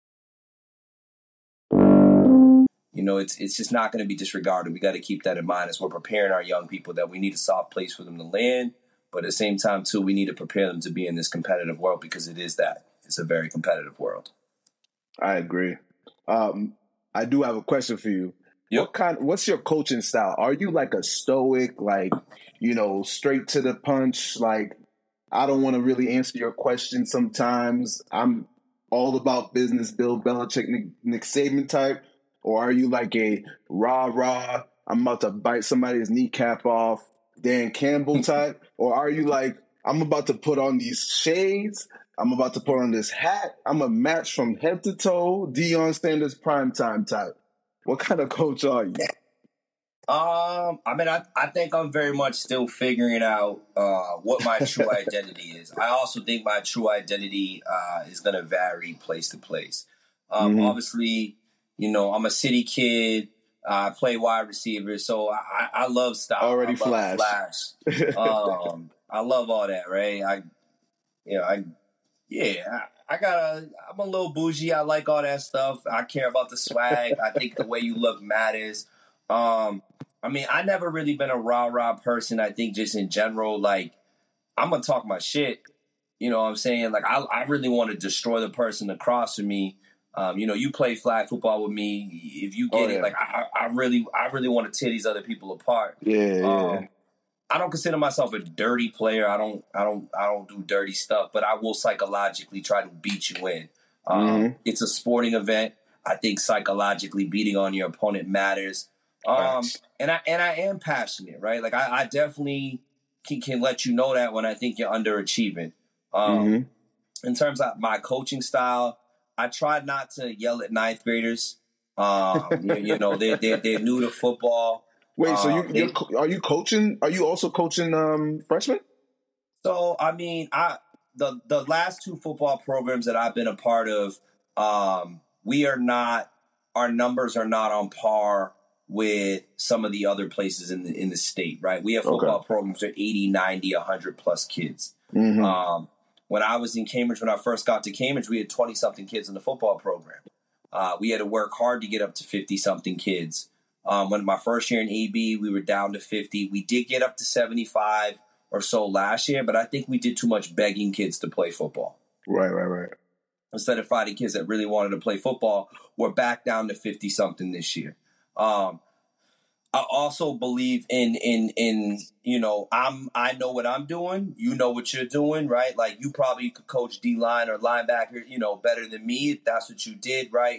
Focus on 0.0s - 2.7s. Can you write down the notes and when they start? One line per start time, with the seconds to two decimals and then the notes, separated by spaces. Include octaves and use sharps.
1.71 G1
2.25 C4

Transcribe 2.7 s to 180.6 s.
you know, it's it's just not going to be disregarded. We got to keep that in mind as we're preparing our young people that we need a soft place for them to land. But at the same time, too, we need to prepare them to be in this competitive world because it is that. It's a very competitive world. I agree. Um, I do have a question for you. Yep. What kind? What's your coaching style? Are you like a stoic, like you know, straight to the punch? Like I don't want to really answer your question. Sometimes I'm all about business, Bill Belichick, Nick, Nick Saban type, or are you like a rah rah? I'm about to bite somebody's kneecap off, Dan Campbell type, or are you like I'm about to put on these shades? I'm about to put on this hat. I'm a match from head to toe, Deion Sanders primetime type. What kind of coach are you? Um, I mean, I, I think I'm very much still figuring out uh, what my true identity is. I also think my true identity uh, is going to vary place to place. Um, Mhm. Obviously, you know, I'm a city kid. Uh, I play wide receiver, so I, I love style. Already I flash. flash. Um, I love all that, right? I, you know, I, yeah, I, I got a, I'm a little bougie. I like all that stuff. I care about the swag. I think the way you look matters. Um, I mean, I never really been a rah rah person. I think just in general, like I'm gonna talk my shit. You know what I'm saying? Like I, I really want to destroy the person across from me. Um, you know, you play flag football with me. If you get Oh, it, like I, I really, I really want to tear these other people apart. Yeah, yeah. I don't consider myself a dirty player. I don't, I don't, I don't do dirty stuff. But I will psychologically try to beat you in. Um, Mhm. It's a sporting event. I think psychologically beating on your opponent matters. Um, Facts. and I and I am passionate, right? Like I, I definitely can, can let you know that when I think you're underachieving. Um, Mhm. In terms of my coaching style, I try not to yell at ninth graders. Um, you, you know, they're, they're they're new to football. Wait, so you um, you're, they- co- are you coaching? Are you also coaching um, freshmen? So I mean, I the the last two football programs that I've been a part of, um, we are not our numbers are not on par with some of the other places in the in the state, right? We have Okay. football programs that are 80, 90, 100 plus kids. Mhm. Um, when I was in Cambridge, when I first got to Cambridge, we had 20 something kids in the football program. Uh, we had to work hard to get up to 50 something kids. Um, when my first year in AB, we were down to 50. We did get up to 75 or so last year, but I think we did too much begging kids to play football. Right, right, right. Instead of finding kids that really wanted to play football, we're back down to 50 something this year. Um, I also believe in in in you know I'm I know what I'm doing. You know what you're doing, right? Like you probably could coach D line or linebacker, you know, better than me if that's what you did, right?